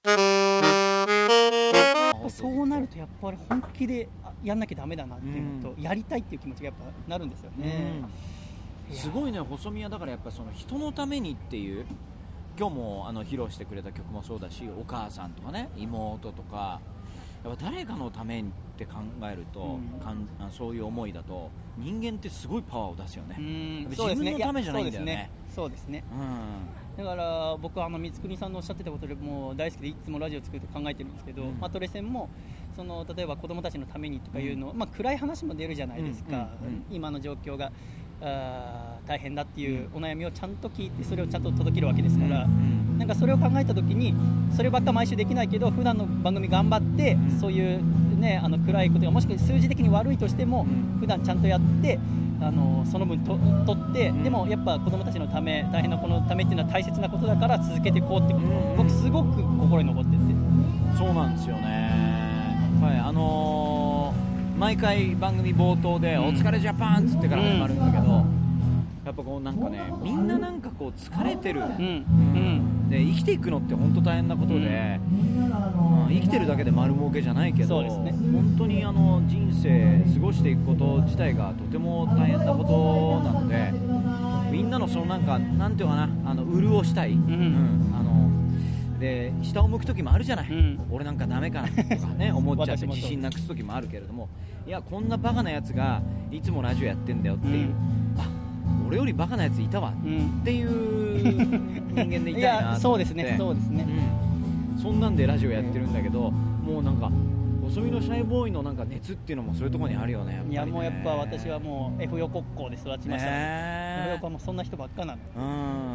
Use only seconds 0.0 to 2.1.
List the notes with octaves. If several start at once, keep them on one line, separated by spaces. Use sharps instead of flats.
G#3
G3
D#3 G3
G#3
A#3
A#3
F3 A#3 C#4
C4 D#4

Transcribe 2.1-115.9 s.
そうなるとやっぱり本気であやんなきゃだめだなっていうのと、うやりたいっていう気持ちがやっぱなるんですよね、うん。すごいね細身はだからやっぱその人のためにっていう今日もあの披露してくれた曲もそうだしお母さんとかね妹とかやっぱ誰かのためにって考えると、うん。かんあそういう思いだと人間ってすごいパワーを出すよね、自分のためじゃないんだよねそうですね。そうん。だから僕はあの三國さんのおっしゃってたことでもう大好きでいつもラジオ作ると考えてるんですけど、うん。まあ、トレセンもその例えば子供たちのためにとかいうの、まあ、暗い話も出るじゃないですか、うんうんうん。今の状況があー大変だっていうお悩みをちゃんと聞いてそれをちゃんと届けるわけですから、うんなんかそれを考えたときにそればっか毎週できないけど普段の番組頑張って、ん。そういう、ね、あの暗いことがもしくは数字的に悪いとしても、ん。普段ちゃんとやってあのその分と取って、ん。でもやっぱ子供たちのため大変な子のためっていうのは大切なことだから続けていこうって、ん。僕すごく心に残ってて。そうなんですよね、はいあのー毎回番組冒頭で、うん。お疲れジャパンっつってから始まるんだけど、やっぱこうなんかね、みんななんかこう疲れてる、うん。うん。で生きていくのって本当大変なことで、まあ生きてるだけで丸儲けじゃないけど、ね。本当にあの人生過ごしていくこと自体がとても大変なことなので、みんなのそのなんかなんていうのかなあの潤したい。ん。あので下を向く時もあるじゃない、うん。俺なんかダメかなとかね 思っちゃって自信なくす時もあるけれどもいやこんなバカなやつがいつもラジオやってんだよっていう、うん。あ俺よりバカなやついたわうん。っていう人間でいたいな そうですねそうですね。うん。そんなんでラジオやってるんだけど、もうなんか細身のシャイボーイのなんか熱っていうのもそういうところにあるよねやっぱりね。いやもうやっぱ私はもう F 横っ子で育ちましたので、ね F 横はもうそんな人ばっかなんで、うん。